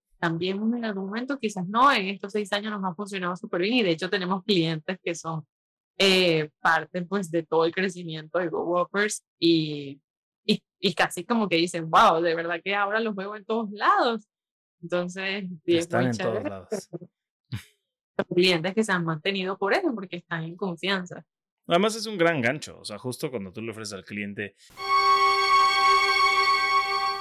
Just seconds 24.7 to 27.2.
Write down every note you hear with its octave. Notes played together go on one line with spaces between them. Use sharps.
G4 C#6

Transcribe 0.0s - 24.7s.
también en algún momento, quizás no, en estos seis años nos ha funcionado súper bien y de hecho tenemos clientes que son eh, parte pues de todo el crecimiento de GoWalkers y, y, y, casi como que dicen, wow, de verdad que ahora los veo en todos lados. Entonces, están en todos lados. clientes que se han mantenido por eso, porque están en confianza. Además es un gran gancho, o sea, justo cuando tú le ofreces al cliente,